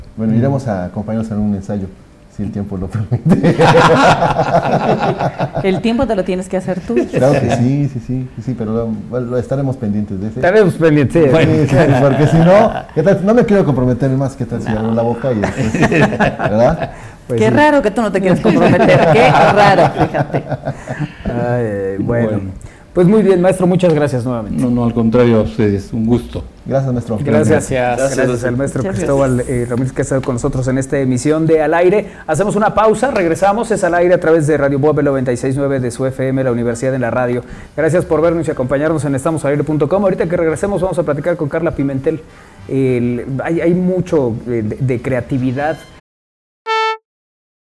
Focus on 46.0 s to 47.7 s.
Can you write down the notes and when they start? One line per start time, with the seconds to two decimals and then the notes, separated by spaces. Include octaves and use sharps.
46.67 A4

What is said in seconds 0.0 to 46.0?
Bueno, iremos a acompañarnos en un ensayo, si el tiempo lo permite. El tiempo te lo tienes que hacer tú. claro que sí, sí, sí, sí, pero lo- bueno, estaremos pendientes de ese. Estaremos pendientes. sí. Sí, sí, porque si no, ¿qué tal? no me quiero comprometer más, ¿qué tal si abro la boca y después, ¿verdad? Pues Qué sí. raro que tú no te quieras comprometer. Qué raro, fíjate. Ay, bueno. Bueno. Pues muy bien, maestro, muchas gracias nuevamente. No, no, al contrario a ustedes, un gusto. Gracias, maestro. Gracias, Gracias. gracias, al maestro Cristóbal eh, Ramírez que ha estado con nosotros en esta emisión de Al Aire. Hacemos una pausa, regresamos, es Al Aire a través de Radio Bob 96.9 de su FM, la Universidad en la Radio. Gracias por vernos y acompañarnos en estamosalaire.com. Ahorita que regresemos vamos a platicar con Carla Pimentel. El- hay, hay mucho eh, de, de creatividad,